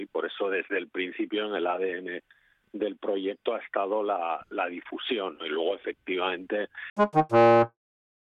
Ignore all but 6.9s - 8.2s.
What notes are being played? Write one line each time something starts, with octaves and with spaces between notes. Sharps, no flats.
G#3
D#3
A#2